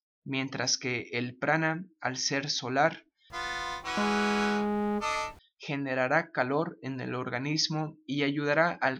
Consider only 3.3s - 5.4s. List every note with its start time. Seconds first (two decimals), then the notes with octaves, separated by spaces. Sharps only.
3.33 B3 F4
3.85 E3 C#4 F#4
3.97 G#3
5.01 D4 A4 D#5